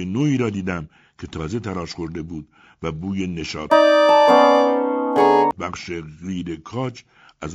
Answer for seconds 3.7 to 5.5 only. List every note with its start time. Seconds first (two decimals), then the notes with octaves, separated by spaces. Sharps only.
3.71 D#4 D5
4.09 A5
4.28 B3 C#4 C5
5.16 D3 G#4 C#5 A#5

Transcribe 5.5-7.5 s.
بخش غیر کاج از